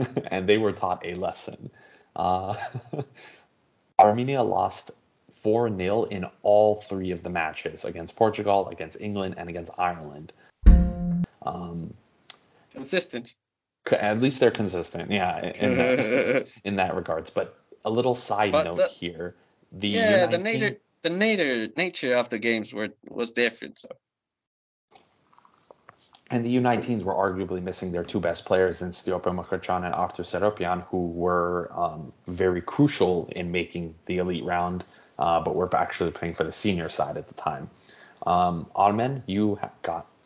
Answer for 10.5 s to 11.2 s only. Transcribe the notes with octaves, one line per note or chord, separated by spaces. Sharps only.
F3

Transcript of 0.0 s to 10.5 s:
and they were taught a lesson. Uh, Armenia lost 4 0 in all three of the matches against Portugal, against England, and against Ireland.